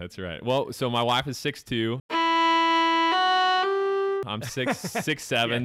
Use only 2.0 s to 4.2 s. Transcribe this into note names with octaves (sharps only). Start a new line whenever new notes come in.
E4
F#4
G4